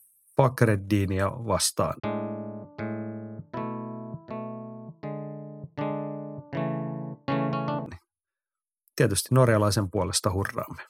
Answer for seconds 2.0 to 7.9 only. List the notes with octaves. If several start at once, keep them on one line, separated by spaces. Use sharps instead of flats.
A2 G#3 D4
A2 G#3
B2 A3 E4
B2 A3
D3 G#3
D3 G#3 D4
C#3 E3 A3
C#3 E3 A3 C#4
C#4
D4